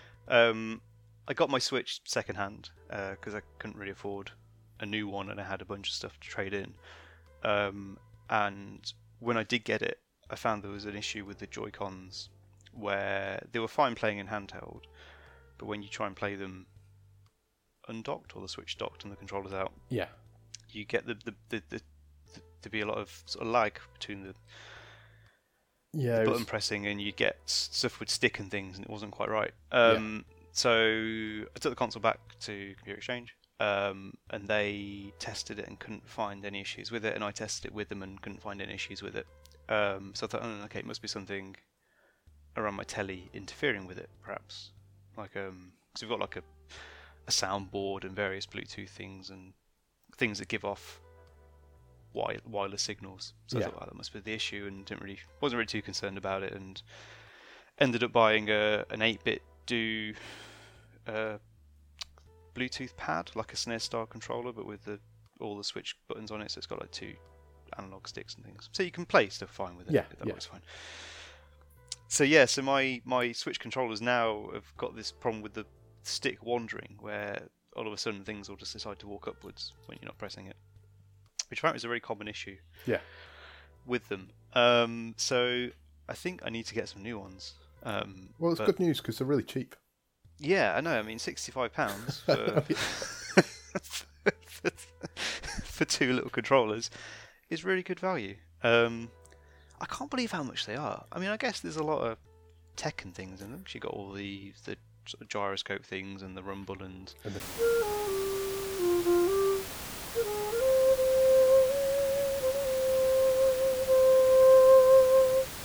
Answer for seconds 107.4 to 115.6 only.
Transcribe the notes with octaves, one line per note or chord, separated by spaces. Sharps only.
A#4
G#4
G4
F4
F4
G4
A#4
G#4
A#4
C5
C5
C#5
C5
C#5
C5
C5